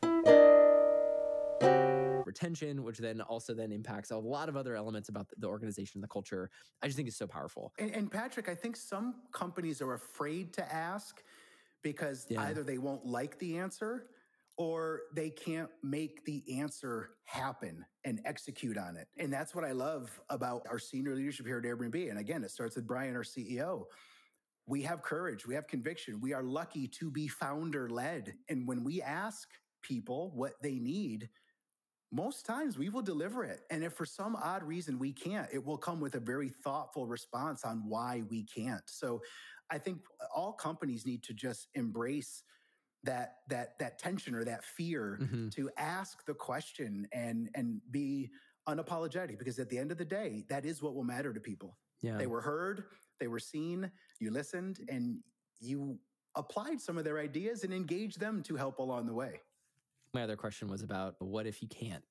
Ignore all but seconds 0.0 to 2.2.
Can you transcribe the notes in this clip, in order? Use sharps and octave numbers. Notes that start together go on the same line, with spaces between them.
E4
D4 A#4 D5 D#5
C#3 C4 F#4 G4